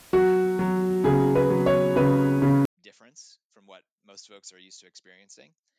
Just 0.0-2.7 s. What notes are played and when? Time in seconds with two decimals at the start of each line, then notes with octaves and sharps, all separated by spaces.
0.13 F#3 F#4
0.59 F#3
1.04 C#3 G#4
1.35 B4
1.50 F#3
1.66 C#5
1.96 C#3 B4
2.42 C#3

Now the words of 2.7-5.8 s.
difference from what most folks are used to experiencing,